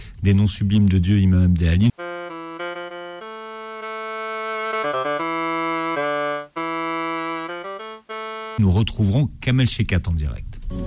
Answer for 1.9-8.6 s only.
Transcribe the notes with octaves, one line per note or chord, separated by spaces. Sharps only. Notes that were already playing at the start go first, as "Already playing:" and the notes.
F3
E3
F3
F3
F3
A3
A3
A3
D3
C3
D3
E3
D3
E3
F3
G3
A3
A3